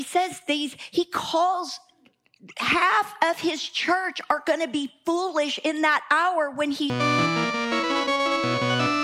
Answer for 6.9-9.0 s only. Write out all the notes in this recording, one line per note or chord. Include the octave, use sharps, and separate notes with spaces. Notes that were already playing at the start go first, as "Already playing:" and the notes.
Already playing: B2
D4 D5
E3
A#3
A#3
E4 C#5
B4
C#4
B4
C#4 C#5
C#5
E4
C#5
B2
B2
F#5
D4 E5